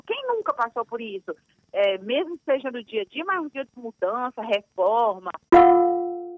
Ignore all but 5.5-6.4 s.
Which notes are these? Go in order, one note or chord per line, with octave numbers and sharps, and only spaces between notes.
F4 A4 F5 F#5 C#6 E6